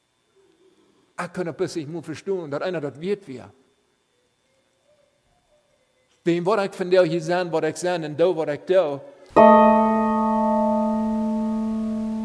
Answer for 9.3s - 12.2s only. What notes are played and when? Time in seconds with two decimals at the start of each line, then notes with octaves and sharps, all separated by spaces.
9.36 A3 D#5